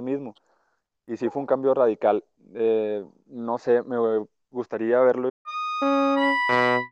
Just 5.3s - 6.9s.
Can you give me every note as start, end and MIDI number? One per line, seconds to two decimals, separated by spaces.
5.47 6.11 87
5.82 6.30 61
6.16 6.80 83
6.49 6.76 47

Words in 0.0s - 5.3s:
mismo. Y sí fue un cambio radical. Eh, no sé, me gustaría verlo